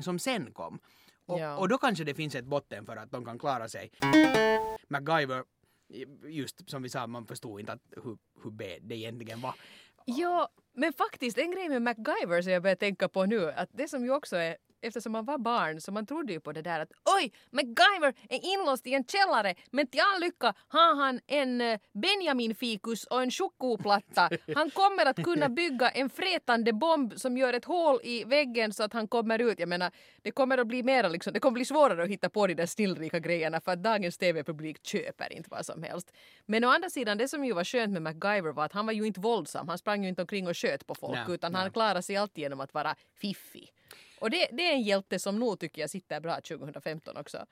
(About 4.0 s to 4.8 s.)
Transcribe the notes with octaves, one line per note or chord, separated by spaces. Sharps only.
C#3
D#4
C4
A3